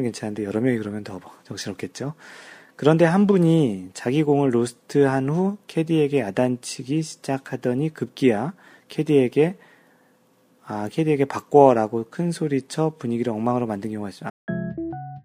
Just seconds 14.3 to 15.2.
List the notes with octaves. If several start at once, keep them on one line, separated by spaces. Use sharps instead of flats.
C2 C3 F3 G#3 E5 G#6
D2 E4
C#3 F#5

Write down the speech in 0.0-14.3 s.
괜찮은데 여러 명이 그러면 더 정신없겠죠. 그런데 한 분이 자기 공을 로스트한 후 캐디에게 야단치기 시작하더니 급기야 캐디에게 아 캐디에게 바꿔라고 큰 소리쳐 분위기를 엉망으로 만든 경우가 있어요.